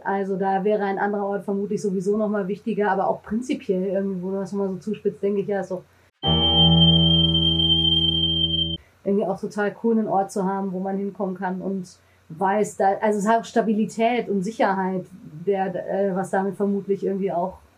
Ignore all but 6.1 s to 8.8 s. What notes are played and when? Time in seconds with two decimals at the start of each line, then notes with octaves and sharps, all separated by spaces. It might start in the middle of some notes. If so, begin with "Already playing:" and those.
6.23 E2 A#3 G4 G7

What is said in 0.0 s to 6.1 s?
Also da wäre ein anderer Ort vermutlich sowieso nochmal wichtiger, aber auch prinzipiell irgendwie, wo du das nochmal so zuspitzt, denke ich, ja, ist doch